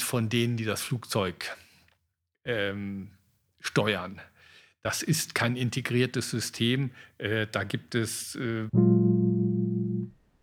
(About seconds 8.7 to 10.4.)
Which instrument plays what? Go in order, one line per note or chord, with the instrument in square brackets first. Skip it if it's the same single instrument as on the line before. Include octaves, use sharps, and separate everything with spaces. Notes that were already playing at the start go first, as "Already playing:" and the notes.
[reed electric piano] A#2 F#3 G#3 F4